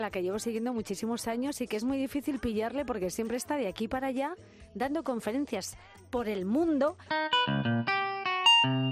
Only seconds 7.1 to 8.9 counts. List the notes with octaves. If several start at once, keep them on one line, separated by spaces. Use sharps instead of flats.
D#4
B4
C#2
A#2
G4
F#4
A#5
C3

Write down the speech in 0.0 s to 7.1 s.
a la que llevo siguiendo muchísimos años y que es muy difícil pillarle porque siempre está de aquí para allá dando conferencias por el mundo